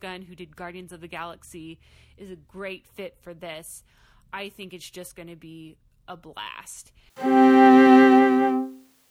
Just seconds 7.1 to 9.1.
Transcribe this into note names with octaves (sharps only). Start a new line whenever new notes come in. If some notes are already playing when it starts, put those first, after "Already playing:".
C4 G4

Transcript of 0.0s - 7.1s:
Gunn, who did Guardians of the Galaxy, is a great fit for this. I think it's just going to be a blast.